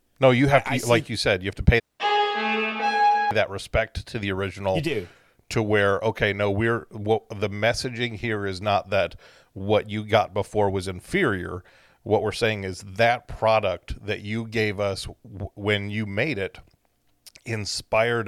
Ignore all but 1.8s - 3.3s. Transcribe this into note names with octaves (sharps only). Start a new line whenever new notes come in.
G#4
A3
G#5